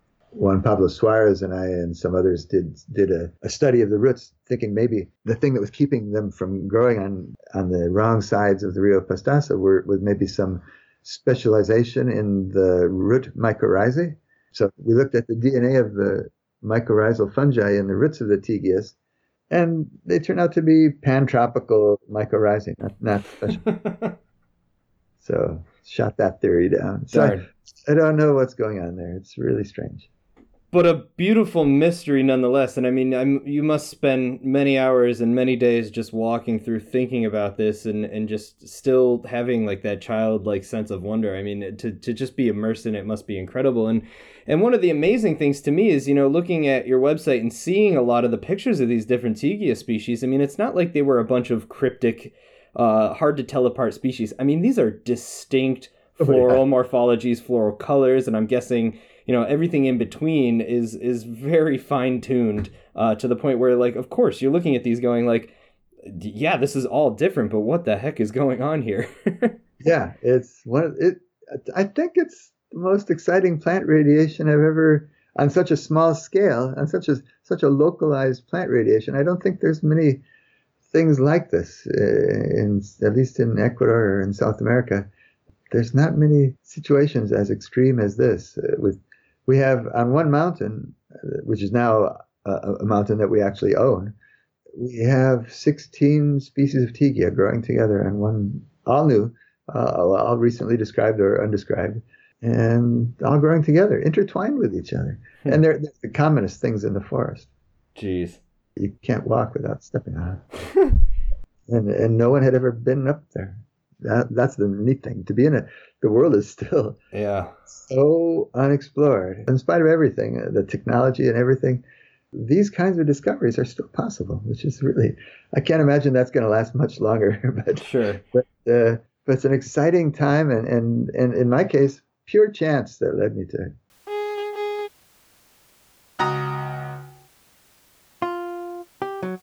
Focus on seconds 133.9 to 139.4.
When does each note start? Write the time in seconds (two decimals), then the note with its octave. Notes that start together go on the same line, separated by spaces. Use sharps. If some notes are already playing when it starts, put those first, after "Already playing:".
134.08 G#4
134.54 G#4
136.19 C#2 F#4 A#5 D#6
138.22 F4
139.02 G4
139.23 F#3